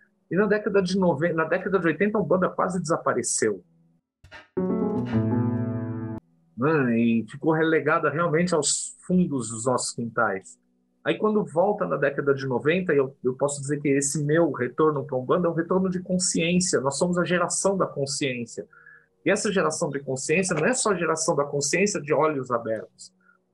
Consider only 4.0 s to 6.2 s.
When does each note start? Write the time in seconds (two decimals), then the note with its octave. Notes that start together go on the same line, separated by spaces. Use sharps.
4.57 F#3
4.70 A3
4.81 G#3
4.95 B2
5.13 A2
5.31 B2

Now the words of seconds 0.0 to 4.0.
E na década de 90, na década de 80 a Umbanda quase desapareceu.